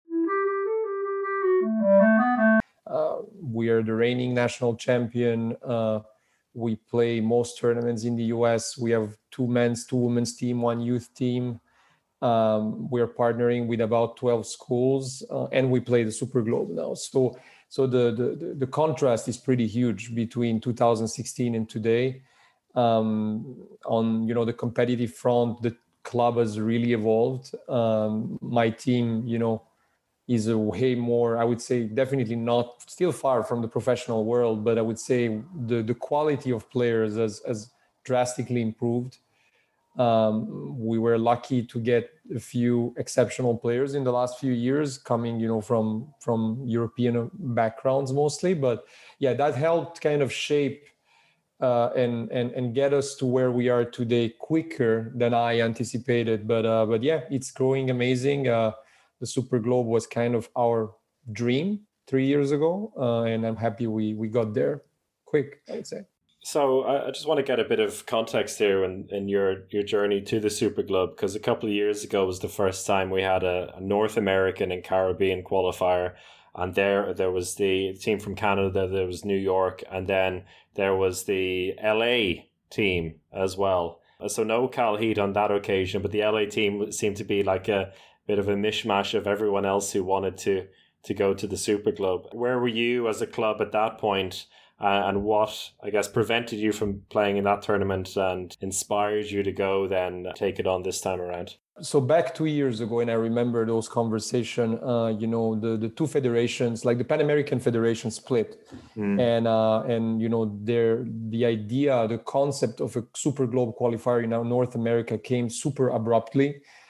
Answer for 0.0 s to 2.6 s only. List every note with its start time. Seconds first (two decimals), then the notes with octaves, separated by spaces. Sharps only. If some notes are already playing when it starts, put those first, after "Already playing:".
0.08 E4
0.26 G4
0.45 G4
0.65 A4
0.84 G4
1.03 G4
1.22 G4
1.42 F#4
1.61 A3
1.81 G3
2.00 A3
2.18 B3
2.37 A3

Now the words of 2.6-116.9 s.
uh, we are the reigning national champion uh, we play most tournaments in the US. We have two men's, two women's team, one youth team. Um, we're partnering with about 12 schools, uh, and we play the Super Globe now. So, so the, the the contrast is pretty huge between 2016 and today. Um, on you know the competitive front, the club has really evolved. Um, my team, you know, is a way more i would say definitely not still far from the professional world but i would say the the quality of players has has drastically improved um, we were lucky to get a few exceptional players in the last few years coming you know from from european backgrounds mostly but yeah that helped kind of shape uh, and and and get us to where we are today quicker than I anticipated. But uh, but yeah, it's growing amazing. Uh, the Super Globe was kind of our dream three years ago, uh, and I'm happy we we got there quick. I would say. So I just want to get a bit of context here in, in your your journey to the Super Globe because a couple of years ago was the first time we had a, a North American and Caribbean qualifier, and there there was the team from Canada, there was New York, and then there was the LA team as well. So no Cal Heat on that occasion, but the LA team seemed to be like a bit of a mishmash of everyone else who wanted to to go to the Super Globe. Where were you as a club at that point, uh, and what I guess prevented you from playing in that tournament and inspired you to go then take it on this time around? So back two years ago, and I remember those conversation. Uh, you know, the the two federations, like the Pan American Federation, split, mm. and uh, and you know, there the idea, the concept of a Super Globe qualifier in North America came super abruptly